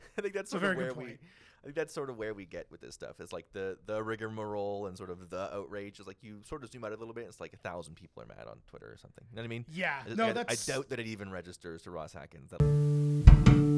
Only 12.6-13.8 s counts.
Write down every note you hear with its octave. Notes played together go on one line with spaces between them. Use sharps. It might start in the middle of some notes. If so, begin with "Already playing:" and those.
Already playing: D3
D3
D3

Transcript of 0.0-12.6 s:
I think that's a very good we. I think that's sort of where we get with this stuff. It's like the the rigmarole and sort of the outrage is like you sort of zoom out a little bit. And it's like a thousand people are mad on Twitter or something. You know what I mean? Yeah, I- no, I, that's- I doubt that it even registers to Ross Atkins that